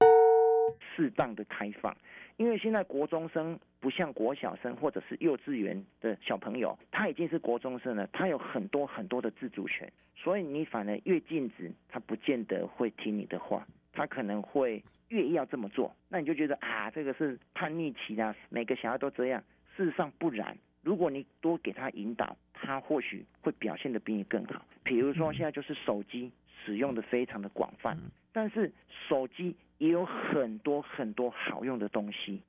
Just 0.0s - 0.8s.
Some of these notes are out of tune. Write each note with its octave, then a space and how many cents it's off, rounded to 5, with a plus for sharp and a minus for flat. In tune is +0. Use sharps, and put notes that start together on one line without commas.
A4 +40 F#5 +0 A#5 +0